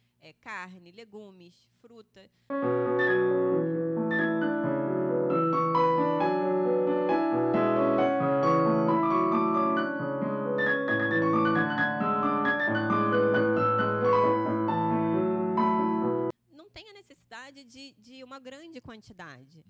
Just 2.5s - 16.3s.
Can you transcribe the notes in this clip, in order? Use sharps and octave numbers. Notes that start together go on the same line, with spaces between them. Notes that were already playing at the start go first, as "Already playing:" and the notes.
Already playing: C#4
B2
B2
A6
F#3 G#6
C#4
E3
E3
A3
A6
E4 G#6
D4 F#6
C#3
F#3
B3
E3 E6
E3 C#6
B3 B5
D4
F#3 G#5
F#3
B3
D4
E4 G#5
B2
G#3 E5
C#4
C#4 F#5
C#3
E3 C#6
A3
E4 B5
D6
F#3 C#6
A3 D6
C#4 D6
D4 F#6
C#3
G#3
B3
A6
C#4 G#6
A2 G#6
G#6
E3 A6
C#6
A3 D6
F#6
D3 G#6
F#6
D3 G#6
G#3 E6
D4 D6
D4 G#6
A6
A2
F#6
G#3 D6
B3 F#6
A2 F#6
A2 E6
G#3 F#6
B3 C#6
B5
A2
A2
E3 A5
A3
F#3
F#3
A3 B5
E4
B2